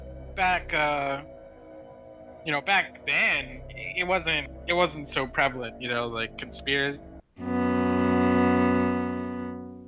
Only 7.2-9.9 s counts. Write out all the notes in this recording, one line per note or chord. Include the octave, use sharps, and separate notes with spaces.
F#2 B3